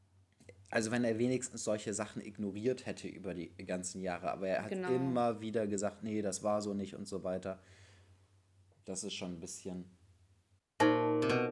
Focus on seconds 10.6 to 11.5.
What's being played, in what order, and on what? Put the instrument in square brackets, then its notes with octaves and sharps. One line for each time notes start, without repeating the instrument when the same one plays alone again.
[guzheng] A#2 [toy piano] D#4 G4 C5 E5 A5
[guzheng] C3
B2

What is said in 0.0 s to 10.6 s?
also wenn er wenigstens solche Sachen ignoriert hätte über die ganzen Jahre, aber er hat genau. immer wieder gesagt, nee, das war so nicht und so weiter. Das ist schon ein bisschen